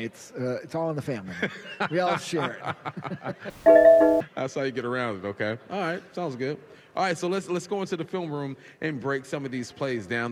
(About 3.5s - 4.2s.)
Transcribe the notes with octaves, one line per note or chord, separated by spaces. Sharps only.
D#4 G#4 B4 E5
D#5
E5
D#4 G#4 B4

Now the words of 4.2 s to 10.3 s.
That's how you get around it. Okay. All right. Sounds good. All right. So let's let's go into the film room and break some of these plays down.